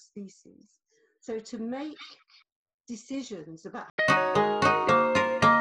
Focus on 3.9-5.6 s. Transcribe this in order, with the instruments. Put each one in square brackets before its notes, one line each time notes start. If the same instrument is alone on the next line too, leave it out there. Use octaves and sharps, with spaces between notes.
[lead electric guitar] D#5
[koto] D#4 F#4
[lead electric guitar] C#5
[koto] G#3 [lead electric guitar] A#4
[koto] D#4 F#4
[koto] A#3 [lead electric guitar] C5
[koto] F4 A#4
[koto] A#3 [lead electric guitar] D#5